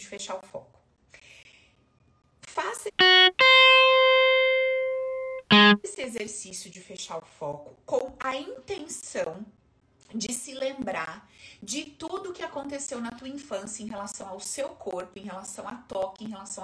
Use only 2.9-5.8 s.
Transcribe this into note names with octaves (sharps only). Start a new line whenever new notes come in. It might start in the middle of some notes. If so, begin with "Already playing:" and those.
F#4
C5
G#3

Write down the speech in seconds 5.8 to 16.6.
esse exercício de fechar o foco com a intenção de se lembrar de tudo que aconteceu na tua infância em relação ao seu corpo, em relação a toque, em relação